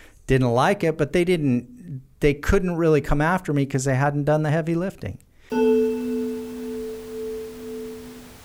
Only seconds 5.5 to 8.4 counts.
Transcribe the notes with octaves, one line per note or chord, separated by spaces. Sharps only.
B3 A4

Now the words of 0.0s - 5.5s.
didn't like it, but they didn't they couldn't really come after me because they hadn't done the heavy lifting.